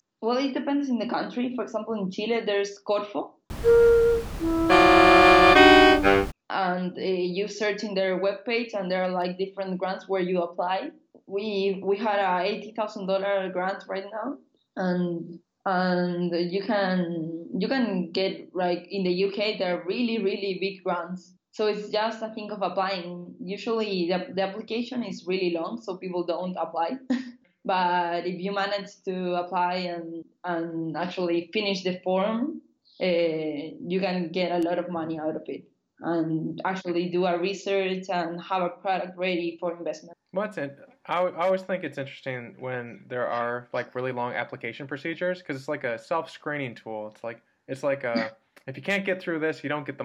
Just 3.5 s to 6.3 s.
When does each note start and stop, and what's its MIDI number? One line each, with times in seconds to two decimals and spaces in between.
3.64 4.15 70
4.40 5.53 64
4.70 5.52 53
4.70 5.52 54
4.70 5.52 74
5.55 5.95 55
5.55 6.02 62
5.55 5.95 63
5.55 5.95 66
6.03 6.20 43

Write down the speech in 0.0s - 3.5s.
Well, it depends in the country. For example, in Chile, there's Corfo,